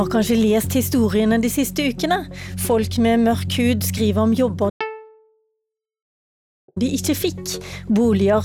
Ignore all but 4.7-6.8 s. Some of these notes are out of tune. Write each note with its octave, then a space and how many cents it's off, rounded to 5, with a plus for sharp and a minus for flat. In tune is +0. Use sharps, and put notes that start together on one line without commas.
A4 -5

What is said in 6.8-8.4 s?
de ikke fikk, boliger